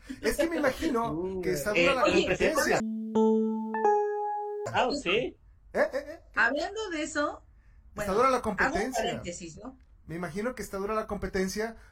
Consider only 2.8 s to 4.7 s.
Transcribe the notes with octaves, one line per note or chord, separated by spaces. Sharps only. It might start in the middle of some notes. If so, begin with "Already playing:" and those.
Already playing: A3
A3 A4
A5
G#4 G#5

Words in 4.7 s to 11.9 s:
pasado, sí. ¿Eh? ¿Eh? ¿Eh? Hablando de eso, Está bueno, dura la hago un competencia. paréntesis, ¿no? Me imagino que está dura la competencia